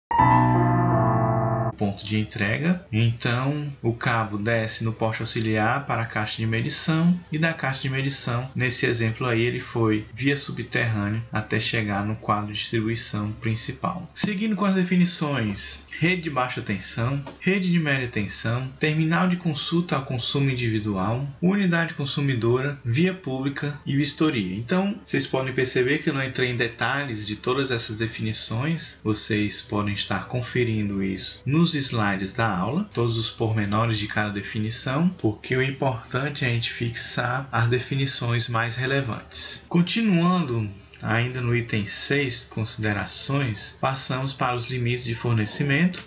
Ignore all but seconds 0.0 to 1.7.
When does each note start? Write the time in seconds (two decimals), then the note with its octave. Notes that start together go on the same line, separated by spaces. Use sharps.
0.11 A#5
0.19 B1 A5 B5
0.55 F3
0.91 A2